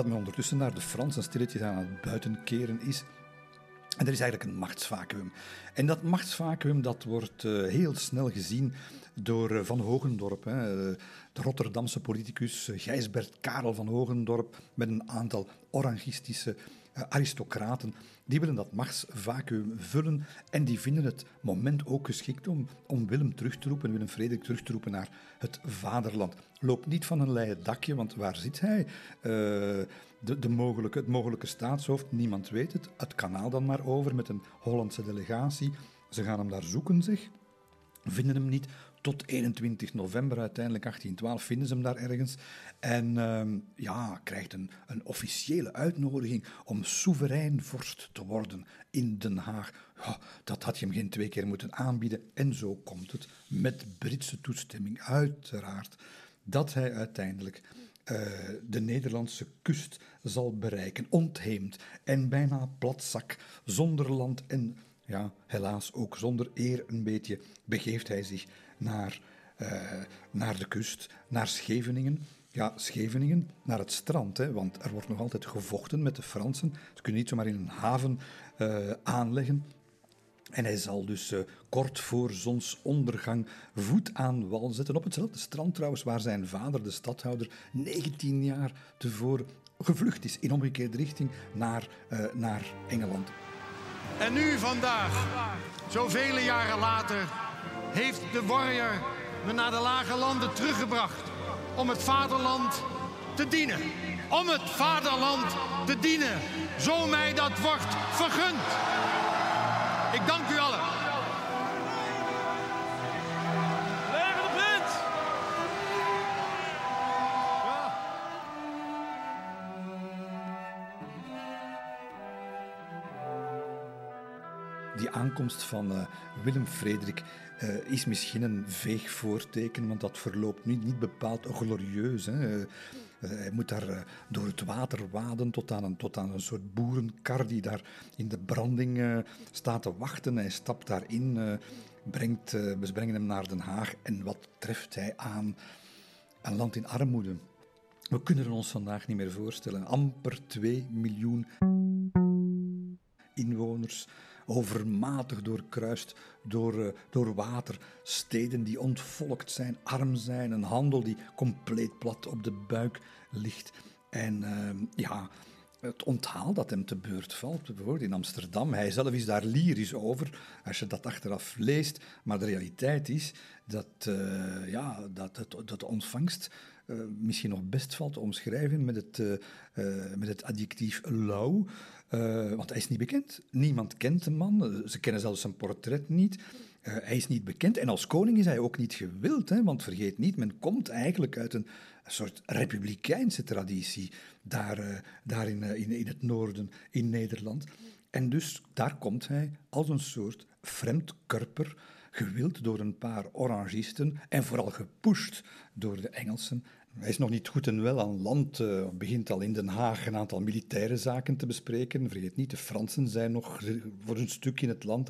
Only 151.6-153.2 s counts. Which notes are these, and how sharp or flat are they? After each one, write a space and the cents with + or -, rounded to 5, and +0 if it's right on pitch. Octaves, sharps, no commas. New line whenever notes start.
F#3 +30
F#3 -45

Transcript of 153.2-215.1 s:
inwoners, overmatig doorkruist door, uh, door water. Steden die ontvolkt zijn, arm zijn, een handel die compleet plat op de buik ligt. En uh, ja, het onthaal dat hem te beurt valt, bijvoorbeeld in Amsterdam. Hij zelf is daar lyrisch over, als je dat achteraf leest. Maar de realiteit is dat, uh, ja, dat, het, dat de ontvangst uh, misschien nog best valt te omschrijven met het, uh, met het adjectief lauw. want hij is niet bekend. Niemand kent de man. Ze kennen zelfs zijn portret niet. hij is niet bekend en als koning is hij ook niet gewild, hè, want vergeet niet, men komt eigenlijk uit een, soort republikeinse traditie daar, daar in, in, in het noorden, in Nederland. En dus daar komt hij als een soort vreemdkurper, gewild door een paar orangisten en vooral gepusht door de Engelsen hij is nog niet goed en wel aan land, uh, begint al in Den Haag een aantal militaire zaken te bespreken. Vergeet niet, de Fransen zijn nog voor een stuk in het land,